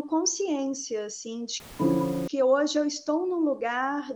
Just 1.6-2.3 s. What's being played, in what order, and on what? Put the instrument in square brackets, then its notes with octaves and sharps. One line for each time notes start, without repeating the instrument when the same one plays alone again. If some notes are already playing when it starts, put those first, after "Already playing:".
[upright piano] D3 F3 C#4 [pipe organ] E4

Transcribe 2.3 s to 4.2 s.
que hoje eu estou no lugar